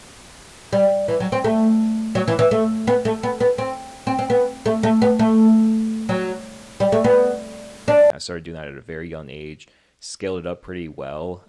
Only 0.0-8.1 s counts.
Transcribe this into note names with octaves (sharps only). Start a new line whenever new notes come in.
G3
E3
F#3
C4
A3
F#3
E3
E3
A3
B3
A3
B3
B3
C4
C4
C4
B3
A3
A3
B3
A3
F#3
G3
A3
B3
D4